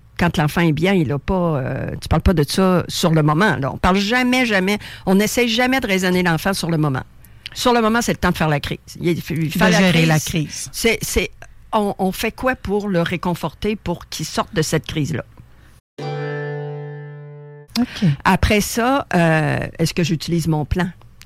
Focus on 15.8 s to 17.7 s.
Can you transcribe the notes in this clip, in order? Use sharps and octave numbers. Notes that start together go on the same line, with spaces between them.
D3 B4 G5 D6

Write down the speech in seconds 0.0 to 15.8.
quand l'enfant est bien, il a pas, euh, tu parles pas de ça sur le moment. Là. On parle jamais, jamais, on n'essaie jamais de raisonner l'enfant sur le moment. Sur le moment, c'est le temps de faire la crise. Il, il De gérer la crise. C'est, c'est, on, on fait quoi pour le réconforter pour qu'il sorte de cette crise-là?